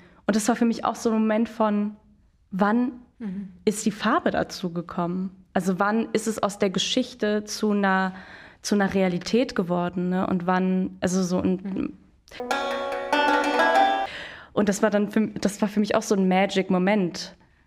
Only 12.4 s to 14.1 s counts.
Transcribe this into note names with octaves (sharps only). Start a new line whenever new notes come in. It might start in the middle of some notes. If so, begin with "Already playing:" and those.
Already playing: B3
B2 C#4
B2
B2
B2 D4
C#4
B2
D4
B3
E4
C#3 G4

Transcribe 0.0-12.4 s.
Und das war für mich auch so ein Moment von, wann mhm. ist die Farbe dazu gekommen? Also wann ist es aus der Geschichte zu einer, zu einer Realität geworden? Ne? Und wann, also so ein, mhm.